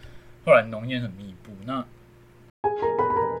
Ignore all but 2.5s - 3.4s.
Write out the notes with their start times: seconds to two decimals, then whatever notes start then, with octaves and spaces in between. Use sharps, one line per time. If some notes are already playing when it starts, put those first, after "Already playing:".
2.64 G#4 G#5
2.82 A#4 A#5
2.99 B4 B5
3.10 B5
3.16 A#4 A#5